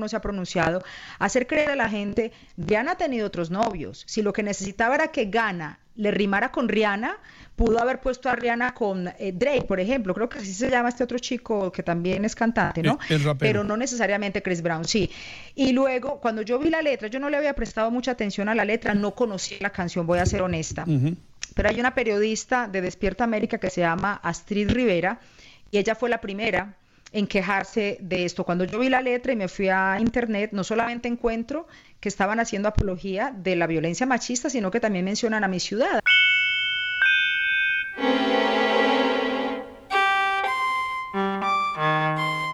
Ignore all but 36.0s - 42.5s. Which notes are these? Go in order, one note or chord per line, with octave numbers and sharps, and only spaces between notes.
F#6 C#7 E7 F#7 G7
G6 D#7
A3 C4 C#4 G4 A#4 B4
G4
C6
G3
D6
D#3
C6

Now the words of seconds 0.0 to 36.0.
no se ha pronunciado, hacer creer a la gente, Diana ha tenido otros novios, si lo que necesitaba era que Gana le rimara con Rihanna, pudo haber puesto a Rihanna con eh, Drake, por ejemplo, creo que así se llama este otro chico que también es cantante, ¿no? El-. Pero no necesariamente Chris Brown, sí. Y luego, cuando yo vi la letra, yo no le había prestado mucha atención a la letra, no conocía la canción, voy a ser honesta. Pero hay una periodista de Despierta América que se llama Astrid Rivera y ella fue la primera en quejarse de esto. Cuando yo vi la letra y me fui a internet, no solamente encuentro que estaban haciendo apología de la violencia machista, sino que también mencionan a mi ciudad,